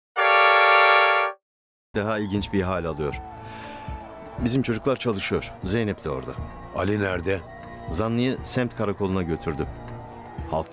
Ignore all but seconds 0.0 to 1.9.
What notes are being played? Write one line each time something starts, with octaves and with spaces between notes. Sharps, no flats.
G4 A4 A#4 C#5 D5 F5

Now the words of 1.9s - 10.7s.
daha ilginç bir hal alıyor. Bizim çocuklar çalışıyor. Zeynep de orada. Ali nerede? Zanlıyı semt karakoluna götürdü. Halk